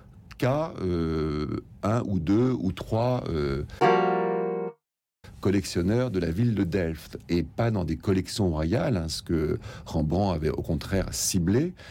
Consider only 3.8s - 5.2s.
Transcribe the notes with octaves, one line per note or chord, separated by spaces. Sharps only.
F3 G3 A#3 F#4 A#4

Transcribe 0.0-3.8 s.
qu'à euh, un ou deux ou trois euh,